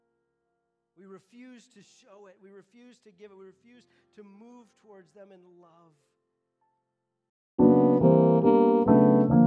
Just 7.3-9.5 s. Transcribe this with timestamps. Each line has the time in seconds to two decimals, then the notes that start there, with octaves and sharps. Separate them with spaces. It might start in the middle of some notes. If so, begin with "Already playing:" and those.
7.58 C#3 F#3 A#3 B3 D4 F#4
8.01 E3 G3 A#3 C4
8.43 G3 A#3 B3 D4
8.86 C#3 F#3 A3 B3 D4
9.28 D3 F3 A#3